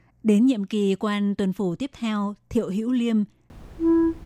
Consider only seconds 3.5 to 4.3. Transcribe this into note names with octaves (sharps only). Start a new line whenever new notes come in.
E4